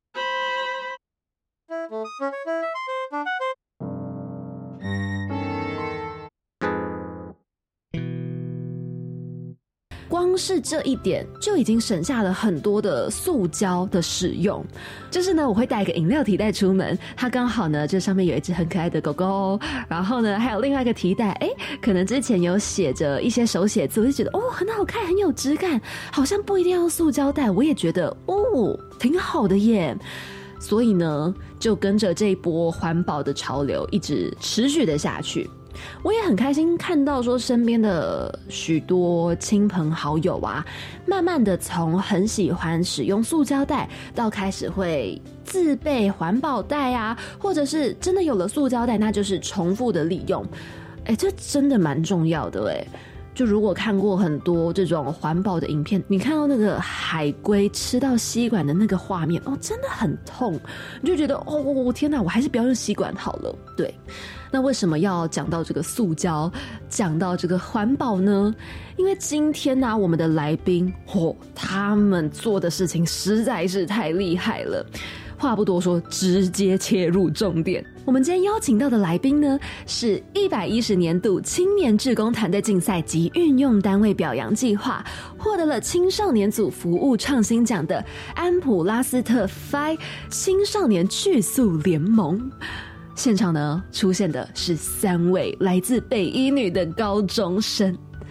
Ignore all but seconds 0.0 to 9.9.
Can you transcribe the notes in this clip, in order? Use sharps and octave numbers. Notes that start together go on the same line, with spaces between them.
C5 B5
E4
A3
D#6
C#4
C#5
E4
E5
C6
C5
D4
F#5
C5
F1 G2
G2 A#6
E2 D#3 C#4 A4
C6
F2 G#2 G#4 B4 A5
B2 E3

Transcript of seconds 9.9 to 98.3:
光是这一点就已经省下了很多的塑胶的使用。就是呢，我会带一个饮料提袋出门，它刚好呢这上。有一只很可爱的狗狗，然后呢，还有另外一个提袋，哎，可能之前有写着一些手写字，我就觉得哦，很好看，很有质感，好像不一定要塑胶袋，我也觉得哦，挺好的耶。所以呢，就跟着这一波环保的潮流，一直持续的下去。我也很开心看到说身边的许多亲朋好友啊，慢慢的从很喜欢使用塑胶袋，到开始会自备环保袋啊，或者是真的有了塑胶袋，那就是重复的利用。哎，这真的蛮重要的哎。就如果看过很多这种环保的影片，你看到那个海龟吃到吸管的那个画面，哦，真的很痛，你就觉得哦，我天哪，我还是不要用吸管好了。对。那为什么要讲到这个塑胶，讲到这个环保呢？因为今天呢，我们的来宾，嚯，他们做的事情实在是太厉害了。话不多说，直接切入重点。我们今天邀请到的来宾呢，是一百一十年度青年志工团队竞赛及运用单位表扬计划，获得了青少年组服务创新奖的 安普拉斯特 Fi 青少年去塑联盟。现场呢，出现的是三位来自北一女的高中生。